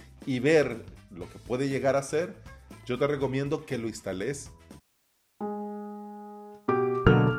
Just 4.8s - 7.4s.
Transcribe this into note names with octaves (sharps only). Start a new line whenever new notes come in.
G#3
B2 G4 D6
B2 D3 F#3 A#3 A4 F6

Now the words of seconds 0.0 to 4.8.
y ver lo que puede llegar a ser, yo te recomiendo que lo instales